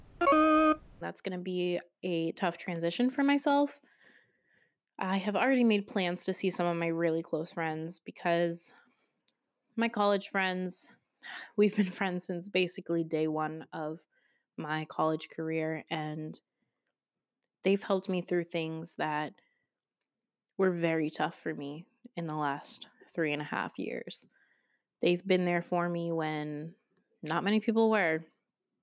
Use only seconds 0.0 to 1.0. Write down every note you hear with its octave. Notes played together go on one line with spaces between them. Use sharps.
F4
C#5
D#4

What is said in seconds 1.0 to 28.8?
that's going to be a tough transition for myself. I have already made plans to see some of my really close friends because my college friends, we've been friends since basically day one of my college career, and they've helped me through things that were very tough for me in the last three and a half years. They've been there for me when not many people were